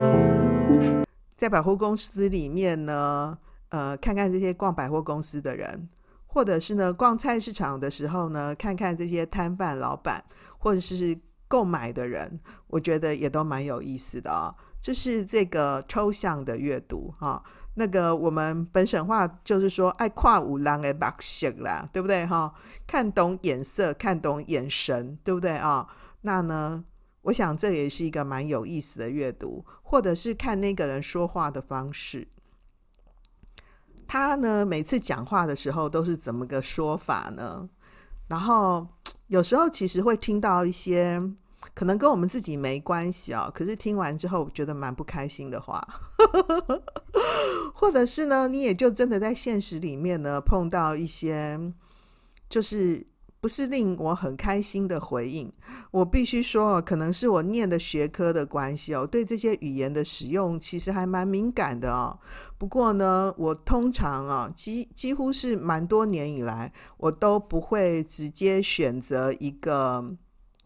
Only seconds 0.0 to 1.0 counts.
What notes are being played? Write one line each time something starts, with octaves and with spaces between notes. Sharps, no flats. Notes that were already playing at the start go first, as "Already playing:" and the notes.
Already playing: C3 A3 C4
E2
B3
D3